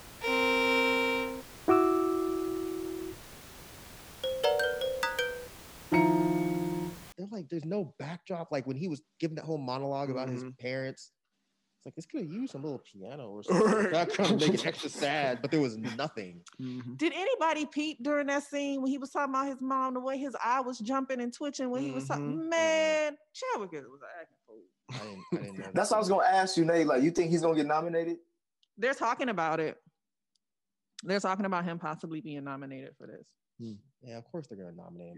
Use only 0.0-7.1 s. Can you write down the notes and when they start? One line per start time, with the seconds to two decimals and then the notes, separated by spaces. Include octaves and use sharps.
0.22 C4 A#4
1.68 E4 F#4 D6 E6
4.24 C5
4.44 A#4 B4 D5 F#5 A#5
4.59 B4 G6
4.81 C5
5.03 A#5 D#6 F#6 G#6 B6
5.19 B4 G6 D7
5.92 D#3 F3 E4 A#5 C#7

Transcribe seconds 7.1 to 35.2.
They're like, there's no backdrop. Like when he was giving that whole monologue about his Mhm. parents, it's like this could have used some little piano or something. Right. Background to make it extra sad, but there was nothing. Mhm. Did anybody peep during that scene when he was talking about his mom, the way his eye was jumping and twitching when he was talking? Mhm. Man, Chadwick was acting fool. I didn't, I didn't know. That's what I was gonna ask you, Nate. Like, you think he's gonna get nominated? They're talking about it. They're talking about him possibly being nominated for this. Yeah, of course they're gonna nominate him.